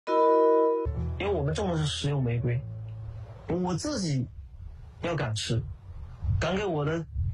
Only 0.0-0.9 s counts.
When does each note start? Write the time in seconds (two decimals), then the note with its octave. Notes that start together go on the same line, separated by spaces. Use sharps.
0.07 E4 F#4 A#4 D#5 B5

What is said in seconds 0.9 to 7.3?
因为我们种的是食用玫瑰，我自己要敢吃，敢给我的